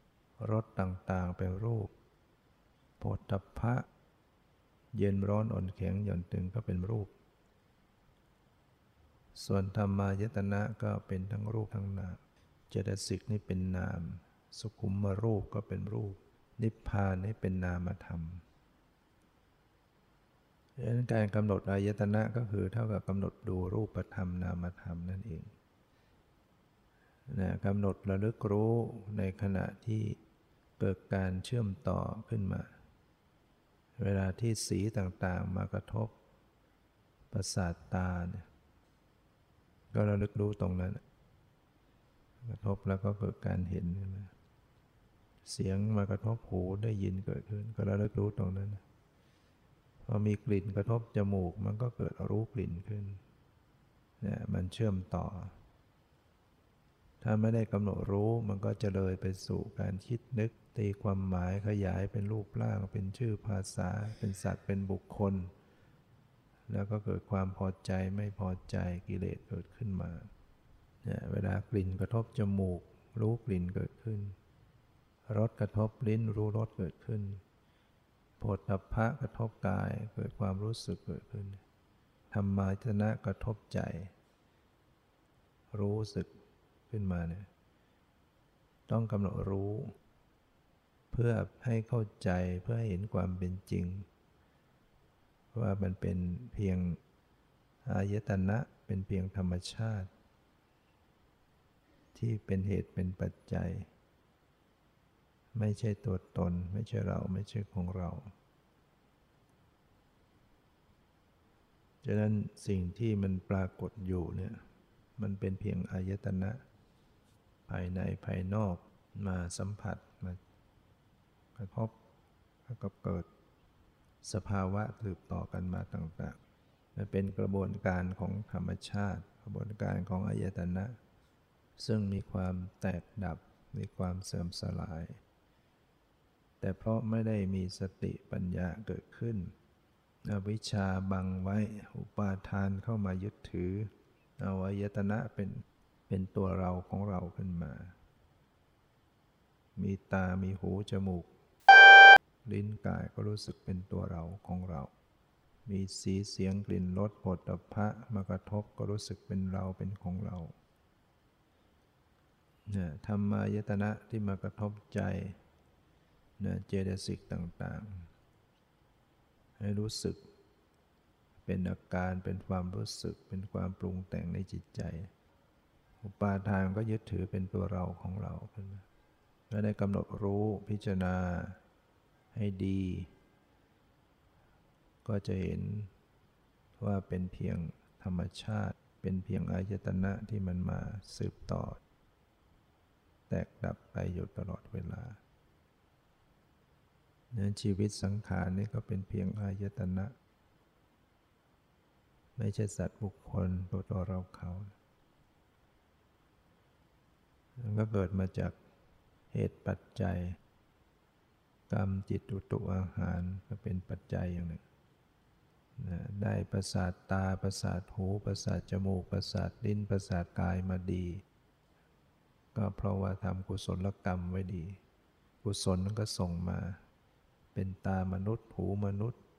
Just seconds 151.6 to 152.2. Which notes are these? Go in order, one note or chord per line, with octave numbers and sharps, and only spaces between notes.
G5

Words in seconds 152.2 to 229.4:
ลิ้น กายก็รู้สึกเป็นตัวเราของเรามีสีเสียงกลิ่นรสผดพระมากระทบก็รู้สึกเป็นเราเป็นของเราเนี่ยธรรมายตนะที่มากระทบใจนะเจตสิกต่างๆ ให้รู้สึกเป็นอาการเป็นความรู้สึกเป็นความปรุงแต่งในจิตใจอุปาทานก็ยึดถือเป็นตัวเราของเราขึ้นมาแล้วได้กำหนดรู้พิจารณาให้ดีก็จะเห็นว่าเป็นเพียงธรรมชาติ เป็นเพียงอายตนะที่มันมาสืบต่อแตกดับไปอยู่ตลอดเวลานั้นชีวิตสังขารนี่ก็เป็นเพียงอายตนะไม่ใช่สัตว์บุคคลตัวตัวเราเขามันก็เกิดมาจากเหตุปัจจัยกรรมจิตอุตุอาหารก็เป็นปัจจัยอย่างหนึ่งได้ประสาทตาประสาทหูประสาทจมูกประสาทลิ้นประสาทกายมาดีก็เพราะว่าทำกุศลกรรมไว้ดีกุศลก็ส่งมาเป็นตามนุษย์ หูมนุษย์